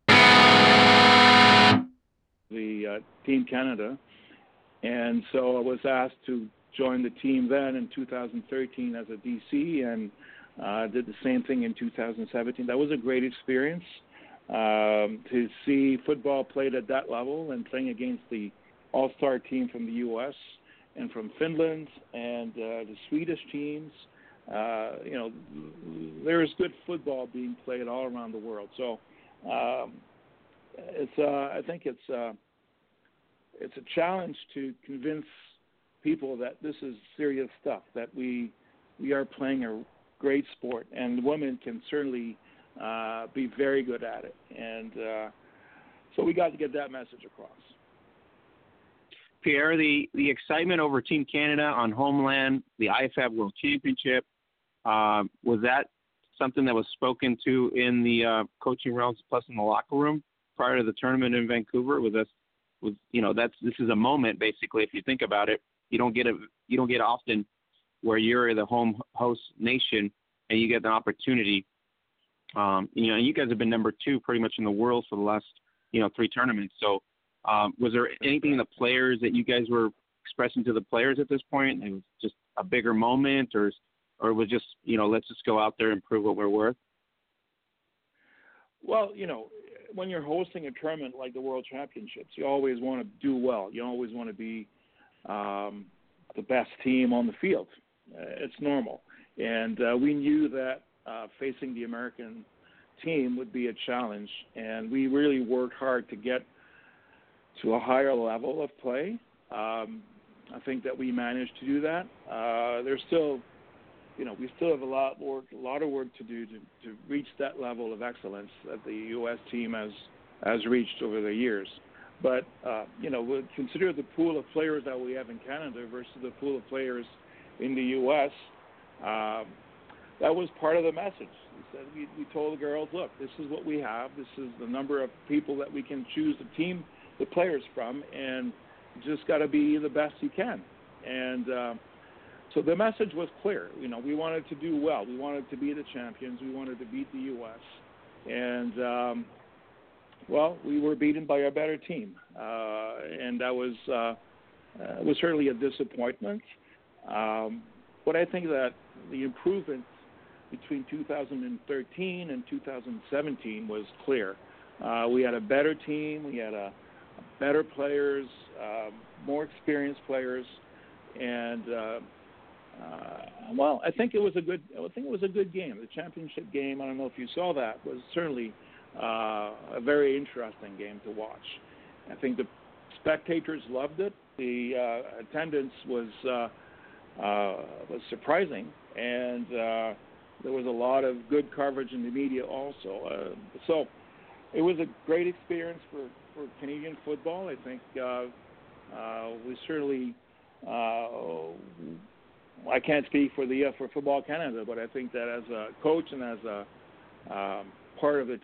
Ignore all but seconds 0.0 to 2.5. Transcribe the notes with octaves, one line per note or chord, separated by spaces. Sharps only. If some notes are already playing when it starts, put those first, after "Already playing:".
G#2 B3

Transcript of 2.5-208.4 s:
the uh, Team Canada, and so I was asked to join the team then in 2013 as a DC, and uh, did the same thing in 2017. That was a great experience um, to see football played at that level and playing against the All-Star team from the U.S and from Finland and uh, the Swedish teams. Uh, you know, there is good football being played all around the world. So um, it's uh, I think it's it's a challenge to convince people that this is serious stuff. That we we are playing a great sport, and women can certainly uh, be very good at it. And uh, so we got to get that message across. Pierre, the, the excitement over Team Canada on homeland, the IFAF World Championship, uh, was that something that was spoken to in the uh, coaching realms plus in the locker room prior to the tournament in Vancouver? Was this was you know that's this is a moment basically if you think about it. You don't get a you don't get often where you're the home host nation and you get an opportunity. Um, you know, you guys have been number two pretty much in the world for the last you know three tournaments. So um, was there anything in the players that you guys were expressing to the players at this point? It was just a bigger moment, or or was just you know let's just go out there and prove what we're worth. Well, you know, when you're hosting a tournament like the World Championships, you always want to do well. You always want to be um, the best team on the field. Uh, it's normal, and uh, we knew that uh, facing the American team would be a challenge, and we really worked hard to get to a higher level of play. Um, I think that we managed to do that. Uh, there's still, you know, we still have a lot work, a lot of work to do to, to reach that level of excellence that the U.S. team has has reached over the years. But uh, you know, we'll consider the pool of players that we have in Canada versus the pool of players in the U.S. Um, that was part of the message. We said we, we told the girls, look, this is what we have. This is the number of people that we can choose the team, the players from, and just got to be the best you can. And uh, so the message was clear. You know, we wanted to do well. We wanted to be the champions. We wanted to beat the U.S. And um, well, we were beaten by a better team, uh, and that was uh, uh, was certainly a disappointment. Um, but I think that the improvement between 2013 and 2017 was clear. Uh, we had a better team. We had a, a better players, uh, more experienced players, and uh, uh, well, I think it was a good. I think it was a good game. The championship game. I don't know if you saw that. Was certainly uh, a very interesting game to watch. I think the spectators loved it. The uh, attendance was uh, uh, was surprising, and uh, there was a lot of good coverage in the media also. Uh, so it was a great experience for, for Canadian football. I think uh, uh, we certainly. Uh, I can't speak for the uh, for Football Canada, but I think that as a coach and as a um, part of the